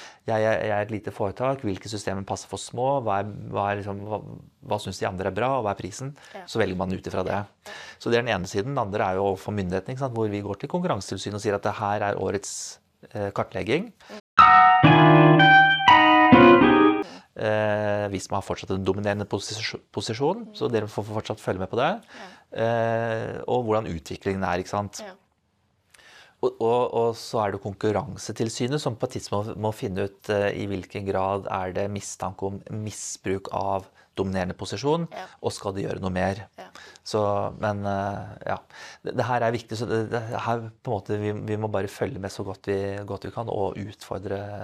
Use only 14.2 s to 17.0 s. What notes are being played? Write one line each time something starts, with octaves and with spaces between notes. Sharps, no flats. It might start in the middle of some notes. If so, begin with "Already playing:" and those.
F#5 A#5 D#6 E6
D#3 D4 E4 F4 G#5
G5
D#4 F#5 A#5 B5
B3 C#4 F4 B4 C5
D#4 G4 G#4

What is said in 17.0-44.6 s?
Eh, hvis man har fortsatt en dominerende posisjon, posisjon så dere får fortsatt følge med på det. Eh, og hvordan utviklingen er. ikke sant? Ja. Og, og, og så er det Konkurransetilsynet som på et tidspunkt må finne ut uh, i hvilken grad er det mistanke om misbruk av dominerende posisjon, Ja. og skal de gjøre noe mer. Ja. Så, men uh, ja, det, det her er viktig. så det, det her på en måte, vi, vi må bare følge med så godt vi, godt vi kan, og utfordre,